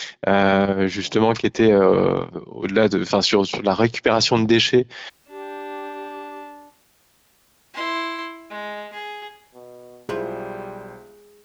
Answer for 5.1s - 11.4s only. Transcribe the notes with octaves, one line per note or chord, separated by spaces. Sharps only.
D4 G4
E4 C6
G#3
G#4
B2
B1 G3 E4 F4 G#4 C5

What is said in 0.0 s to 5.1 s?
euh, justement, qui était euh, au-delà de, enfin, sur sur la récupération de déchets